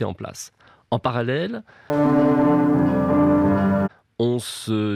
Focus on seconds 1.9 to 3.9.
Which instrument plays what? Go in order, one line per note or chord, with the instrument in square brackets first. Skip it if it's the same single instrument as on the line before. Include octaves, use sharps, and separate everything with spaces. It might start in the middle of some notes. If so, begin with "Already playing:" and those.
Already playing: [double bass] D3
[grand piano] C3
F3 D4
[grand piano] F2 [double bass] G3
[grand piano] D3 F3 D4
G2